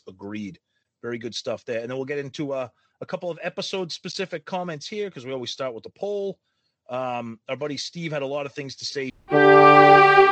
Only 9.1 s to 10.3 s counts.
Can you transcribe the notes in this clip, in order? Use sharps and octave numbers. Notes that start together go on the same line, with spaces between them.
D3 G4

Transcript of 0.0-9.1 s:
Agreed. Very good stuff there. And then we'll get into uh, a couple of episode specific comments here because we always start with the poll. Um, our buddy Steve had a lot of things to say.